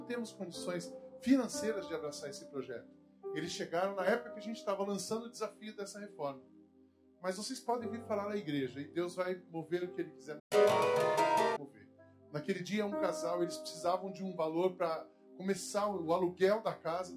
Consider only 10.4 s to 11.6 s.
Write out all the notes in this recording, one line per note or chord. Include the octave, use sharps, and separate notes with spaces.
G3 G#3 B3
A2 F#3 A#4
B4
D#3 F4
D#4 E4 E5 F5
A3 G4 A#4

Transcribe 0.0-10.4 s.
temos condições financeiras de abraçar esse projeto. Eles chegaram na época que a gente estava lançando o desafio dessa reforma. Mas vocês podem vir falar na igreja e Deus vai mover o que Ele quiser